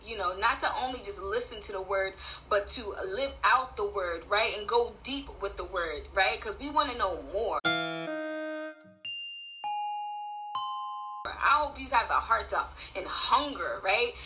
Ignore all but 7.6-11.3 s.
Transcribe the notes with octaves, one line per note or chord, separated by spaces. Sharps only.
E3 F5
D#4
F7
G#5
C6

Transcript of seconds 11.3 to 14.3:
I hope you have the heart up and hunger right?